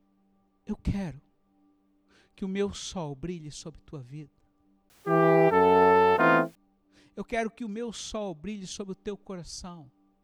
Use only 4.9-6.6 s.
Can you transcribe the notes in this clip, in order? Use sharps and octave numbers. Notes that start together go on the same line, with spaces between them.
E3 G4
F#2 A4
E3 A3 B3 C4 D#4 F4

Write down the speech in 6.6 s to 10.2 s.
Eu quero que o meu sol brilhe sobre o teu coração.